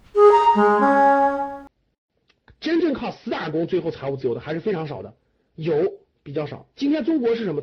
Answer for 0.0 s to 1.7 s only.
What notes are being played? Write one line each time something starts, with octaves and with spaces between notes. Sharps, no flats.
G#4
A#5
G#3
C#4